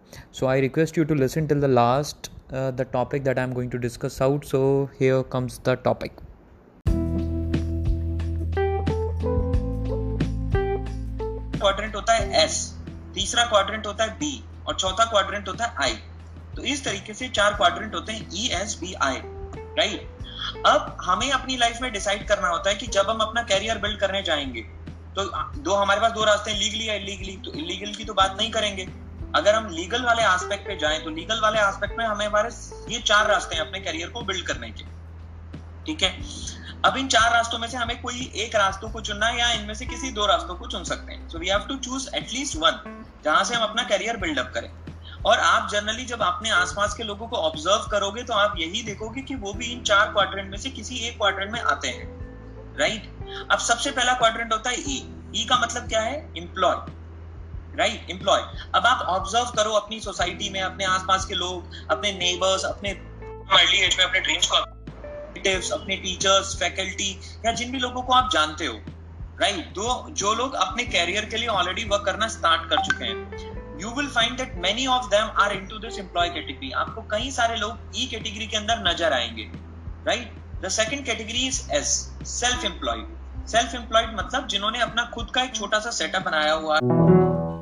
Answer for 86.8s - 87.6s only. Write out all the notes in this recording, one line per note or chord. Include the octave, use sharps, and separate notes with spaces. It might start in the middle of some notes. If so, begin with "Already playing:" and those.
Already playing: B2
E3
E2
F#3